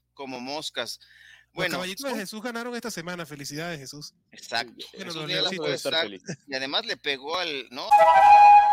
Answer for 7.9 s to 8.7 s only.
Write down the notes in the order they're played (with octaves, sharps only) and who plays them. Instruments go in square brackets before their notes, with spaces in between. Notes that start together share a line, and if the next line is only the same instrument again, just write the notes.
[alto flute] G#5
E5
B5
G5
G#5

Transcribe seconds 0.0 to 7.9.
como moscas. Bueno, Los caballitos de Jesús ganaron esta semana. Felicidades, Jesús. Exacto. y además le pegó al, ¿no?